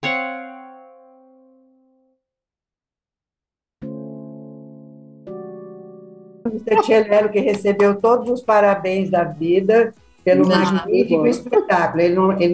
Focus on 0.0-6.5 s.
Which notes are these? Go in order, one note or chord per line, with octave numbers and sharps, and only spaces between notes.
C4 C#5 F5 F#5
D3 A3 C#4 F4 C5
F3 G#3 F#4 G4 D5